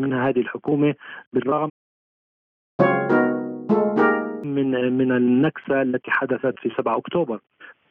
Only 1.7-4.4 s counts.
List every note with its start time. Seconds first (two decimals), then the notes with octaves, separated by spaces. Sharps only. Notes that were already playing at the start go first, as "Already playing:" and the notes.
2.79 C#3 F#3 G#3 C4 F4 C#5
3.09 B3 D#4 F#4 A#4
3.69 G#3 A3 F4 A4
3.96 A#3 D#4 G4 G#4 A#4